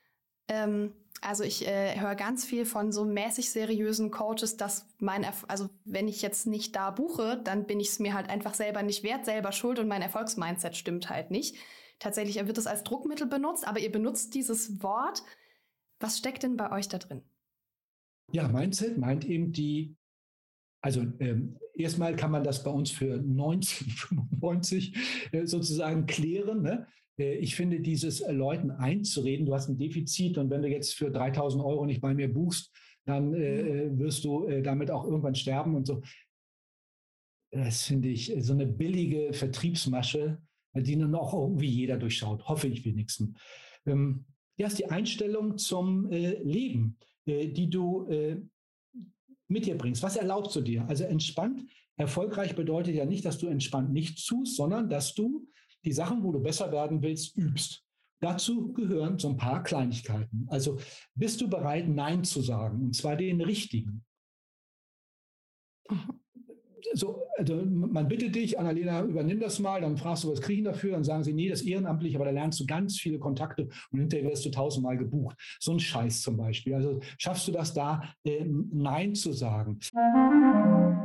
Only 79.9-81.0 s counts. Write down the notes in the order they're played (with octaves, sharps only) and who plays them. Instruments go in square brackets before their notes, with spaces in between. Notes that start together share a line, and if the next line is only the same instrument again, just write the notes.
[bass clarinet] A#3
C4
D4
C4
G#3
F3